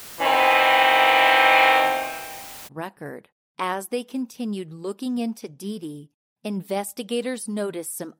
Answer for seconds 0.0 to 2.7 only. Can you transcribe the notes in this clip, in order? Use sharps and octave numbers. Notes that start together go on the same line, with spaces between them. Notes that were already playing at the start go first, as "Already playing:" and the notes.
B2 D#3 E3 C4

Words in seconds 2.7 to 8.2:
record. As they continued looking into Dee Dee, investigators noticed some